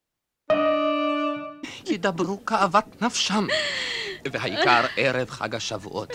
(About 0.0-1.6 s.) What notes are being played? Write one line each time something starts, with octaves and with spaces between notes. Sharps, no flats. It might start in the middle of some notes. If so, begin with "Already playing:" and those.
D4 D#5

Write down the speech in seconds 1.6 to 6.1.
ידברו כאוות נפשם. והעיקר ערב חג השבועות